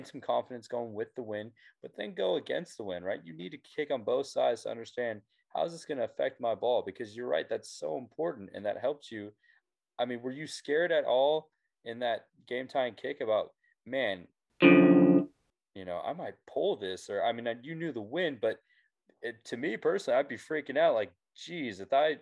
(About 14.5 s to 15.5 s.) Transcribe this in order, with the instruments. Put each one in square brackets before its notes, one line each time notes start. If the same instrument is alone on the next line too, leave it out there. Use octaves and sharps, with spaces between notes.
[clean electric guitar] F#2 D3 F3